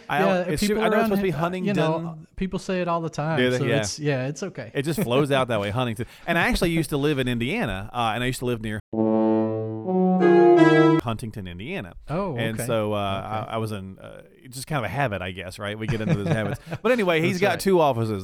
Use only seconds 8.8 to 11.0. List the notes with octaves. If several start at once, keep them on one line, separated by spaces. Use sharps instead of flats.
A2
F#3
D#3 F4 G#4
D#3 E4